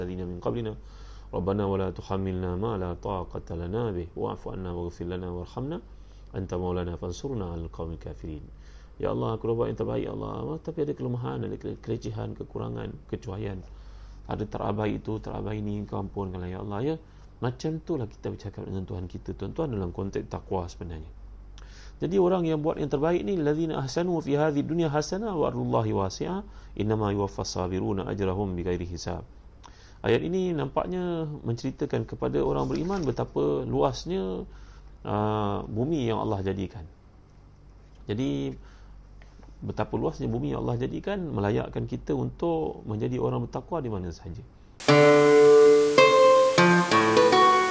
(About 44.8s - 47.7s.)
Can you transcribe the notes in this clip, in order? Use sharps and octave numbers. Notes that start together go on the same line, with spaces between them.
D3
C5
F3
A2
B4
F#4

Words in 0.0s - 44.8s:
alladhina min qablina. Rabbana wa la tuhammilna ma la taqata lana bih wa'fu anna waghfir lana warhamna anta maulana fansurna 'alal qawmil kafirin. Ya Allah, aku buat yang terbaik Ya Allah. Tapi ada kelemahan, ada kelecehan, kekurangan, kecuaian. Ada terabai itu, terabai ini, kau ampunkanlah Ya Allah. Ya, macam itulah kita bercakap dengan Tuhan kita. Tuan-tuan dalam konteks takwa sebenarnya. Jadi orang yang buat yang terbaik ni ladzina ahsanu fi hadhi dunya hasana wa ardullahi wasi'a innama yuwaffas sabiruna ajrahum bighairi hisab. Ayat ini nampaknya menceritakan kepada orang beriman betapa luasnya uh, bumi yang Allah jadikan. Jadi betapa luasnya bumi yang Allah jadikan melayakkan kita untuk menjadi orang bertakwa di mana sahaja.